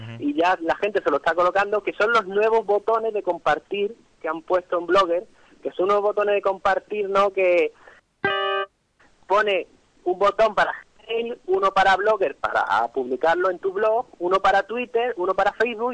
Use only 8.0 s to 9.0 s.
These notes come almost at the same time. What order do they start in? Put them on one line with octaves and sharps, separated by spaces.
G4 D#5 D5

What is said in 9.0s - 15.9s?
pone un botón para Gmail, uno para Blogger para publicarlo en tu blog, uno para Twitter, uno para Facebook